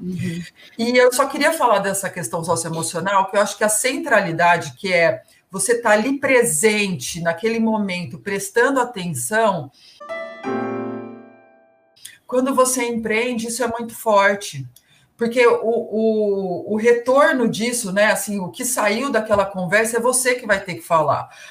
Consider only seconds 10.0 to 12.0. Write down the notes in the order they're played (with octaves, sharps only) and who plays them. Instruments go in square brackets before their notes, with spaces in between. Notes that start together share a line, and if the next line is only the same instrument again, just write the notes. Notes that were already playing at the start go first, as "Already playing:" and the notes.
Already playing: [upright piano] D5
E5
[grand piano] A#2 A3 C4 G4 [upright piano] G5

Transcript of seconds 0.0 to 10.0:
Uhum. E eu só queria falar dessa questão socioemocional, que eu acho que a centralidade, que é você estar tá ali presente naquele momento, prestando atenção,